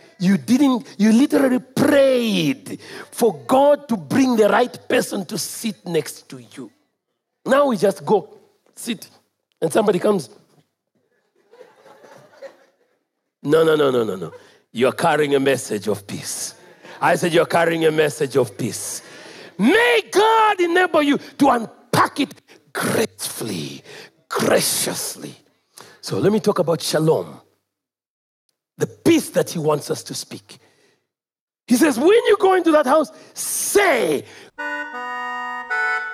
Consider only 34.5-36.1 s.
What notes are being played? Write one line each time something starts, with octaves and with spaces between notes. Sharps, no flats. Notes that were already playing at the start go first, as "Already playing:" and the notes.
D4 B4 A#5
B3 A#5
A4 B4 F#5 B5